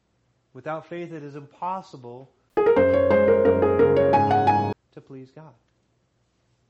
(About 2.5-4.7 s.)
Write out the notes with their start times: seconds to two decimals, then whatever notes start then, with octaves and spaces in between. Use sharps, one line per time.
2.57 G#4
2.66 A#4
2.76 F#2 C5
2.94 C#5
3.10 G#3 C5
3.28 A#4
3.45 F#2 A#4
3.62 G#4
3.79 C#3 A#4
3.96 C#5
4.13 G#2 G#5
4.31 F#5
4.47 G#2 G#5